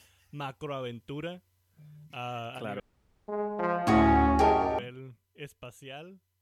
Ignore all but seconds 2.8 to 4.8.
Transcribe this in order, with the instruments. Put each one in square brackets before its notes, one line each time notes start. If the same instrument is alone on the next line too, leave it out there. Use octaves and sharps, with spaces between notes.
[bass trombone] G#3
F3
[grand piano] D2 A2 [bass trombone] C#4 [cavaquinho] F#4 G#4 C#5
[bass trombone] F#2 [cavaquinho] G4 A#4 [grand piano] G#4 D#5 A5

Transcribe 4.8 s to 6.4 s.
nivel espacial,